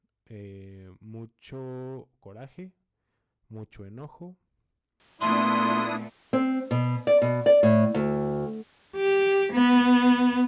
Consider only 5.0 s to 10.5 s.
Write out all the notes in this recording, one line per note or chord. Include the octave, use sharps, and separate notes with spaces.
A#2 A3 B3 D4 E4 C6 D#6
C4
B2
D5
B2
D5
A2
D2
G4
B3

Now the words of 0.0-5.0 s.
eh, mucho coraje, mucho enojo,